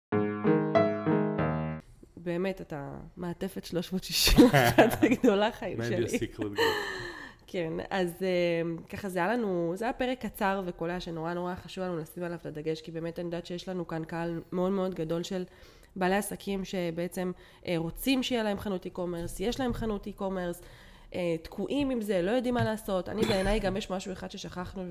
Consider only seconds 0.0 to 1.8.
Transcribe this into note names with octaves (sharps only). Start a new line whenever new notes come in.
G#2
D#3 G#3
G#2 E5
D#3
G#3
D#2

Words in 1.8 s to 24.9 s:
באמת, אתה מעטפת 361 הגדולה חיים שלי. סיקרט גוד. כן, אז uh, ככה זה היה לנו, זה היה פרק קצר וקולע שנורא נורא חשוב לנו לשים עליו את הדגש, כי באמת אני יודעת שיש לנו כאן קהל מאוד מאוד גדול של בעלי עסקים שבעצם uh, רוצים שיהיה להם חנות e-commerce, יש להם חנות e-commerce, uh, תקועים עם זה, לא יודעים מה לעשות. אני בעיניי גם יש משהו אחד ששכחנו,